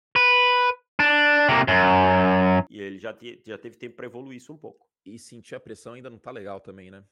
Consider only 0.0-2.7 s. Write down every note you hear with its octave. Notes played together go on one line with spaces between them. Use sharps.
B4
D4
C3 A#3
F#2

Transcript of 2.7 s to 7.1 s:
E ele já, te, já teve tempo para evoluir isso um pouco. E sentir a pressão ainda não tá legal também, né?